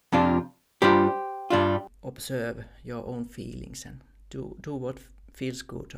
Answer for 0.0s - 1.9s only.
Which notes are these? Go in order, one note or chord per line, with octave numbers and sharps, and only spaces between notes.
F2 C3 F3 D4 F4
G2 G3 D4 F4 G4 C5
G2 G3 D4 F4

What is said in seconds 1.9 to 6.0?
observe your own feelings and do do what feels good.